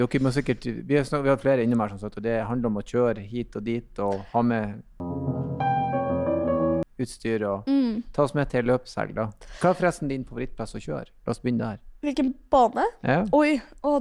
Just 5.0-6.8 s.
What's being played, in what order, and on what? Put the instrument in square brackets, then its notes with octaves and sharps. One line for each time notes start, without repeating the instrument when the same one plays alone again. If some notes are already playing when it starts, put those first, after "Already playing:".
Already playing: [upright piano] F2
C#3
F1
F1
F1 G5
F1
F2 C#5
F2
E3 D5
E2
C#5
E3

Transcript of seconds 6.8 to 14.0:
utstyr. og Mm. Ta oss med til en løpshelg. da. Hva er forresten din favorittplass å kjøre? La oss begynne der. Hvilken bane? Ja. Oi, å,